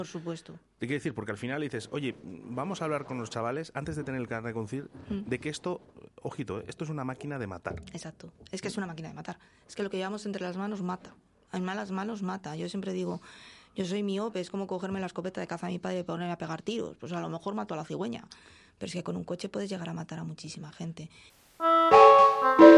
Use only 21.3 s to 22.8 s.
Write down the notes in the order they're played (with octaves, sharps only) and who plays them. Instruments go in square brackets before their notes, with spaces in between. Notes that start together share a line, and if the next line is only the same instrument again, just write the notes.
[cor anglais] E4
[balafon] A4 G5 G#5 [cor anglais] C#5
[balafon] C#6
[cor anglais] C4
[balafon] E4 A4 D5 [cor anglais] C5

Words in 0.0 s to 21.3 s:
por supuesto Te quiero decir, porque al final dices, oye, vamos a hablar con los chavales antes de tener el carnet de conducir, Mm. de que esto, ojito, eh, esto es una máquina de matar. Exacto. Es que es una máquina de matar. Es que lo que llevamos entre las manos mata. en malas manos mata. Yo siempre digo, yo soy miope, es como cogerme la escopeta de caza a mi padre y ponerme a pegar tiros. Pues a lo mejor mato a la cigüeña. Pero es que con un coche puedes llegar a matar a muchísima gente.